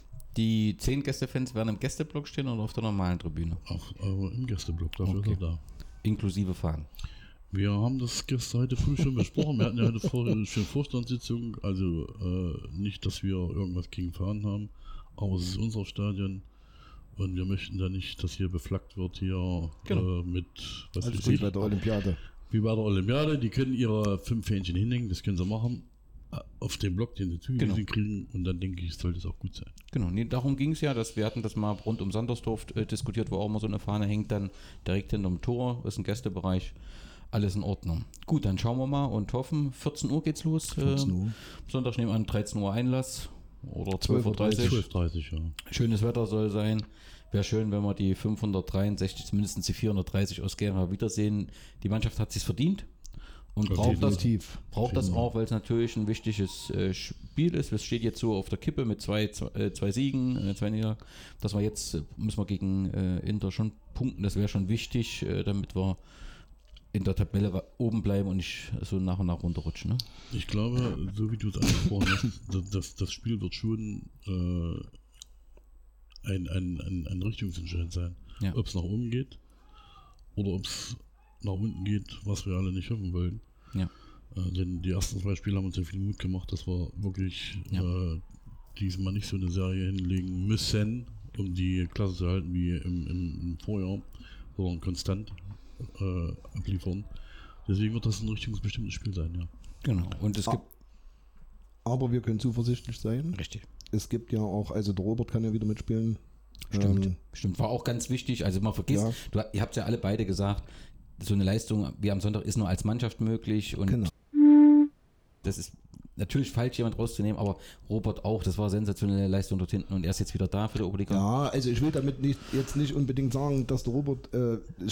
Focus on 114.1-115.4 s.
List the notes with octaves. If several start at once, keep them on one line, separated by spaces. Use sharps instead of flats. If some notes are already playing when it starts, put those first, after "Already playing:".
D4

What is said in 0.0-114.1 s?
Die zehn Gästefans werden im Gästeblock stehen oder auf der normalen Tribüne? Auch aber im Gästeblock, dafür Okay. ist er da. Inklusive Fahren. Wir haben das gestern heute früh schon besprochen. Wir hatten ja heute vor, schon Vorstandssitzung. Also äh, nicht, dass wir irgendwas gegen Fahren haben, aber es ist unser Stadion. Und wir möchten da nicht, dass hier beflaggt wird hier Genau. äh, mit was Also weiß wie ich, bei der Olympiade. wie bei der Olympiade. Die können ihre fünf Fähnchen hinhängen, das können sie machen. äh, Auf dem Block, den sie zugewiesen Genau. kriegen. Und dann denke ich, sollte es auch gut sein. Genau, nee, darum ging es ja, dass wir hatten das mal rund um Sandersdorf äh, diskutiert, wo auch immer so eine Fahne hängt, dann direkt hinterm Tor, ist ein Gästebereich, alles in Ordnung. Gut, dann schauen wir mal und hoffen, 14 Uhr geht's los. 14 äh, Uhr. Sonntag nehmen wir an 13 Uhr Einlass oder 12.30 Uhr. 12.30 ja. Schönes Wetter soll sein. Wäre schön, wenn wir die 563, zumindest die 430 aus Genfer wiedersehen. Die Mannschaft hat sich verdient und Ja, braucht das, braucht das auch, weil es natürlich ein wichtiges äh, Spiel ist. Es steht jetzt so auf der Kippe mit zwei, zwei, äh, zwei Siegen, äh, zwei Niederlagen. Dass wir jetzt, müssen wir gegen Inter schon punkten, das wäre schon wichtig, damit wir in der Tabelle oben bleiben und nicht so nach und nach runterrutschen. Ne? Ich glaube, so wie du es angesprochen hast, das, das, Spiel wird schon äh, ein, ein, ein, ein Richtungsentscheid sein. Ja. Ob es nach oben geht oder ob es nach unten geht, was wir alle nicht hoffen wollen. Ja. Äh, denn die ersten zwei Spiele haben uns ja viel Mut gemacht, dass wir wirklich Ja. äh, diesmal nicht so eine Serie hinlegen müssen, um die Klasse zu halten wie im, im, im Vorjahr, sondern konstant äh, abliefern. Deswegen wird das ein richtungsbestimmtes Spiel sein, ja. Genau. Und es Ah. gibt. Aber wir können zuversichtlich sein. Richtig. Es gibt ja auch, also der Robert kann ja wieder mitspielen. Stimmt, Ähm, stimmt. War auch ganz wichtig. Also man vergisst, Ja. du, ihr habt ja alle beide gesagt, so eine Leistung wie am Sonntag ist nur als Mannschaft möglich und Genau.